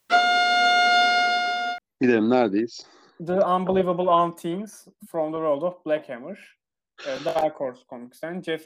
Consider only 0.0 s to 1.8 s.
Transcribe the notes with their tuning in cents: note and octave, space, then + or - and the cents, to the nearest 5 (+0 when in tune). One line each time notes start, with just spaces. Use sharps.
F5 +35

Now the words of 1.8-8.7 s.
Gidelim neredeyiz? The Unbelievable Unteens from the World of Black Hammer. Ee, Dark Horse Comics'ten Jeff